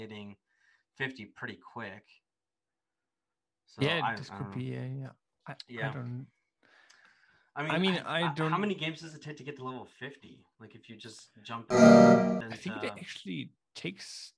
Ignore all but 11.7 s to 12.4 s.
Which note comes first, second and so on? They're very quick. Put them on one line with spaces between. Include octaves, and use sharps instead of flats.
B2 F#2 A#3 D#3 G3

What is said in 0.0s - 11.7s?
hitting 50 pretty quick. So yeah, I, this I could be yeah. I, yeah. I don't. I mean, I mean, I, don't. How many games does it take to get to level 50? Like if you just jump